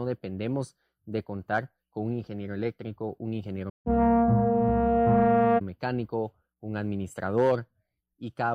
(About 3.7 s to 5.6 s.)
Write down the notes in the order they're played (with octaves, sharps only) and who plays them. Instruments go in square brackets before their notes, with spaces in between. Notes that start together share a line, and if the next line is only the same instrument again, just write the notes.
[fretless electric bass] C2 [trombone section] A#3
[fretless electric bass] A#2 G#3 [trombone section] A#3
[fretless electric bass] C2
A#2 G#3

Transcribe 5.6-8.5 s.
mecánico, un administrador y cada